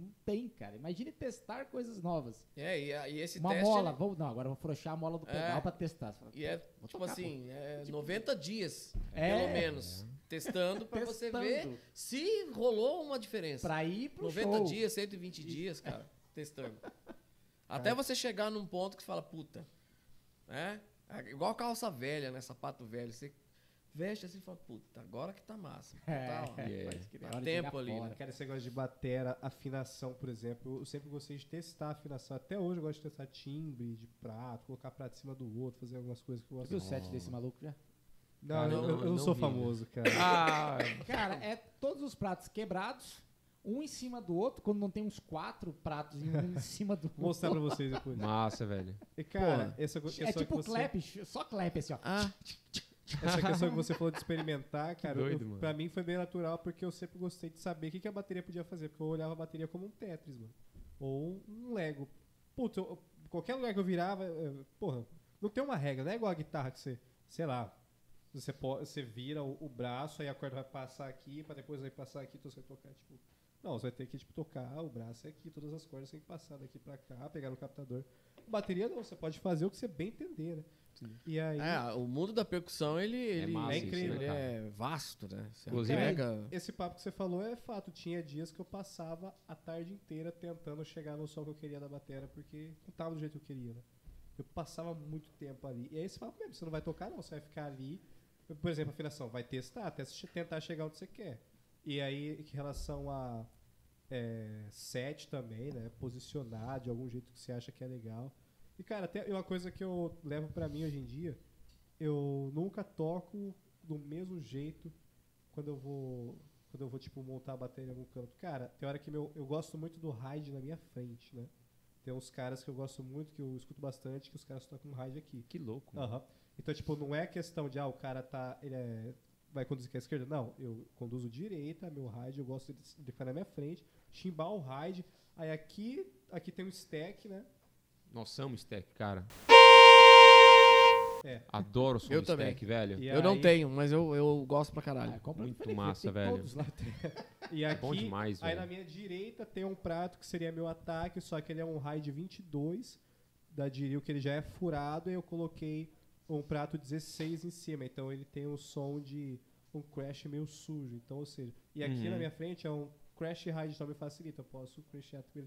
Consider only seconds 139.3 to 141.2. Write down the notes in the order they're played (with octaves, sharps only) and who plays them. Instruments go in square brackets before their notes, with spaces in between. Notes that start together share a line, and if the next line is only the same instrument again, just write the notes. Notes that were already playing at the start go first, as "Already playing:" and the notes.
[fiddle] A#4 C5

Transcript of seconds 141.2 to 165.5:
É. Adoro o som Eu do também. stack, velho. E Eu não aí- tenho, mas eu, eu gosto pra Ah, caralho. no Muito massa, velho. Todos lá. E aqui, bom demais, aí velho. na minha direita tem um prato que seria meu ataque, só que ele é um ride 22 da Diril, que ele já é furado, e eu coloquei um prato 16 em cima. Então ele tem um som de um crash meio sujo. Então, ou seja, e aqui Uhum. na minha frente é um crash ride, então me facilita, eu posso crashear com ele